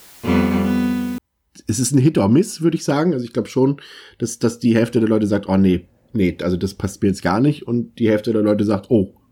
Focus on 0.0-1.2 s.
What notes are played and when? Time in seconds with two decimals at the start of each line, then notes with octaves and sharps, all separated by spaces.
0.25 F2 G3 B3
0.62 B3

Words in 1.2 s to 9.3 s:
es ist ein Hit or Miss, würde ich sagen. Also ich glaube schon, dass, dass die Hälfte der Leute sagt, oh nee, nee, also das passt mir jetzt gar nicht. Und die Hälfte der Leute sagt, oh,